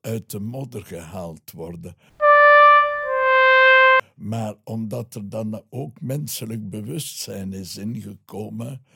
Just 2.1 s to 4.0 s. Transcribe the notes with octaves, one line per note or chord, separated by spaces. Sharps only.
D5
C5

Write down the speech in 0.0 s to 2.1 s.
uit de modder gehaald worden.